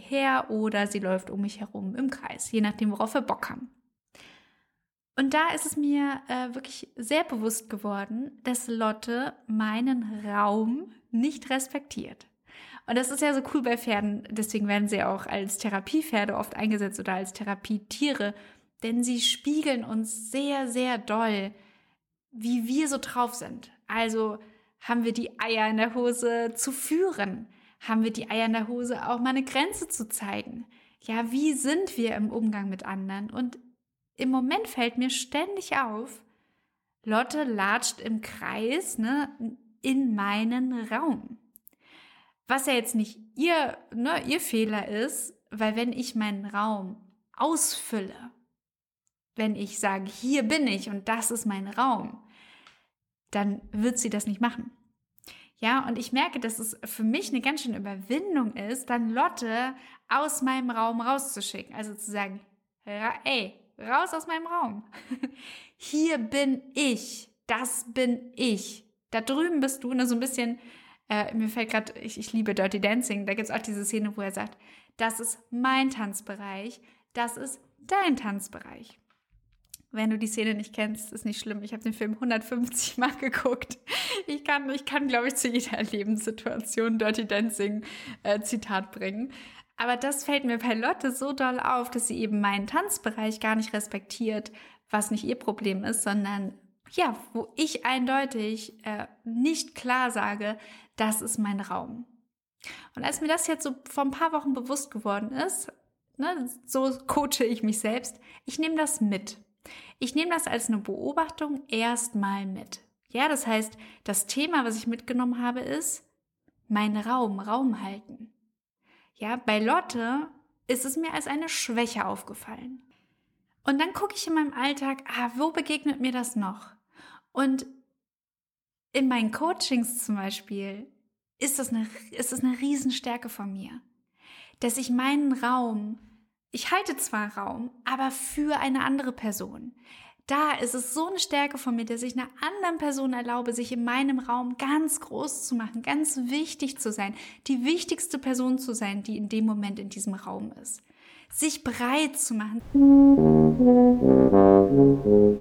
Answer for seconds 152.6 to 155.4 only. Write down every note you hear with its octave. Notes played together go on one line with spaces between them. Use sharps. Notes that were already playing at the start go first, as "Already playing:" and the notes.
C#4
D#2
B3
C2
G2
C#3
G#2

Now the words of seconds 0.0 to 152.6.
her oder sie läuft um mich herum im Kreis, je nachdem, worauf wir Bock haben. Und da ist es mir äh, wirklich sehr bewusst geworden, dass Lotte meinen Raum nicht respektiert. Und das ist ja so cool bei Pferden, deswegen werden sie auch als Therapiepferde oft eingesetzt oder als Therapietiere, denn sie spiegeln uns sehr, sehr doll, wie wir so drauf sind. Also haben wir die Eier in der Hose zu führen? Haben wir die Eier in der Hose auch mal eine Grenze zu zeigen? Ja, wie sind wir im Umgang mit anderen? Und im Moment fällt mir ständig auf, Lotte latscht im Kreis, ne, in meinen Raum. Was ja jetzt nicht ihr, ne, ihr Fehler ist, weil wenn ich meinen Raum ausfülle, wenn ich sage, hier bin ich und das ist mein Raum, dann wird sie das nicht machen. Ja, und ich merke, dass es für mich eine ganz schöne Überwindung ist, dann Lotte aus meinem Raum rauszuschicken. Also zu sagen, ey, raus aus meinem Raum. Hier bin ich. Das bin ich. Da drüben bist du, ne, so ein bisschen, äh, mir fällt gerade, ich, ich liebe Dirty Dancing, da gibt's auch diese Szene, wo er sagt, das ist mein Tanzbereich, das ist dein Tanzbereich. Wenn du die Szene nicht kennst, ist nicht schlimm. Ich habe den Film 150 Mal geguckt. Ich kann, ich kann, glaube ich, zu jeder Lebenssituation Dirty Dancing äh, Zitat bringen. Aber das fällt mir bei Lotte so doll auf, dass sie eben meinen Tanzbereich gar nicht respektiert, was nicht ihr Problem ist, sondern ja, wo ich eindeutig äh, nicht klar sage, das ist mein Raum. Und als mir das jetzt so vor ein paar Wochen bewusst geworden ist, ne, so coache ich mich selbst, ich nehme das mit. Ich nehme das als eine Beobachtung erstmal mit. Ja, das heißt, das Thema, was ich mitgenommen habe, ist mein Raum, Raum halten. Ja, bei Lotte ist es mir als eine Schwäche aufgefallen. Und dann gucke ich in meinem Alltag, ah, wo begegnet mir das noch? Und in meinen Coachings zum Beispiel ist das eine, ist das eine Riesenstärke von mir. Dass ich meinen Raum ich halte zwar Raum, aber für eine andere Person. Da ist es so eine Stärke von mir, dass ich einer anderen Person erlaube, sich in meinem Raum ganz groß zu machen, ganz wichtig zu sein, die wichtigste Person zu sein, die in dem Moment in diesem Raum ist. Sich breit zu machen,